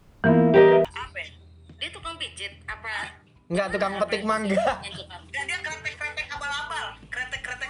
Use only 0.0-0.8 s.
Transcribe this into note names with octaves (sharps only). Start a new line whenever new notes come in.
E3 A#3 B3 E4 F4
G3 G4 A#4 D#5
B4 E5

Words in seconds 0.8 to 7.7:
pijit. apa ya Dia tukang pijit apa? Enggak tukang petik mangga. Enggak dia kretek-kretek abal-abal kretek-kretek